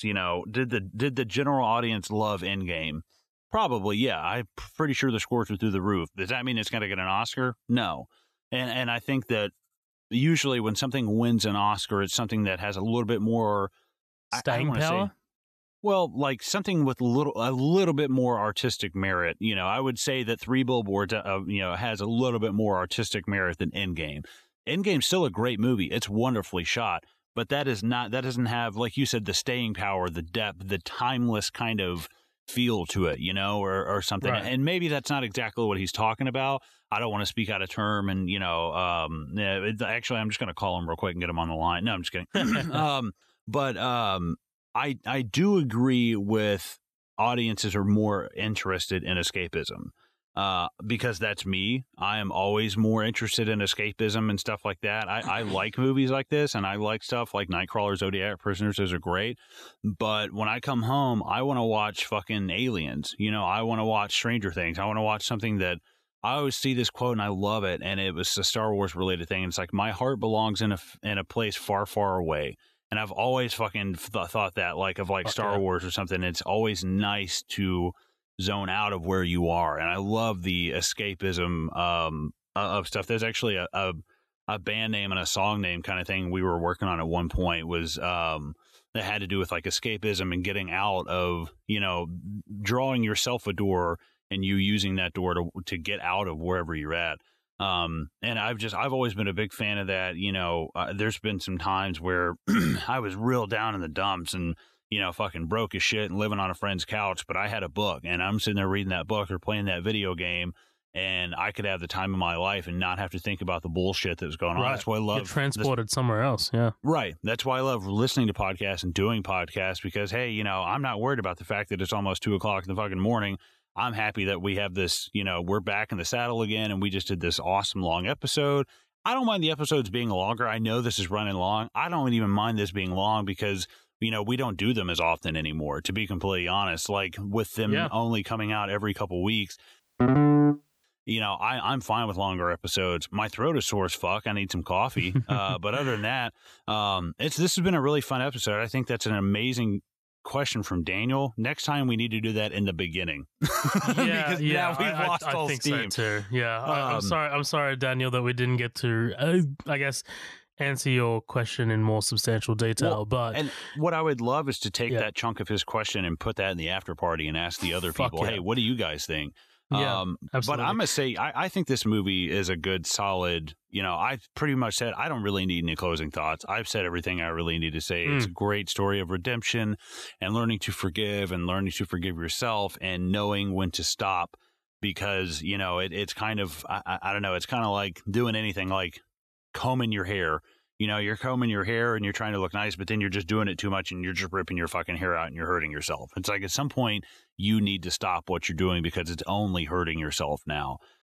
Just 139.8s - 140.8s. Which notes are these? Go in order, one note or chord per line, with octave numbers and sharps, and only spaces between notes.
B2
C3
D3